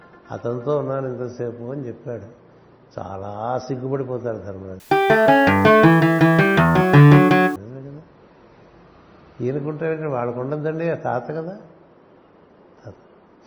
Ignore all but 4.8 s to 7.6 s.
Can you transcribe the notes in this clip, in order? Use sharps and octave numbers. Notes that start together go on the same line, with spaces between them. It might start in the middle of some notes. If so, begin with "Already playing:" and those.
G4
A3
C#4
G2
A3
E3
E3
E3
G3
E2
F#3
D3
F#3
F#3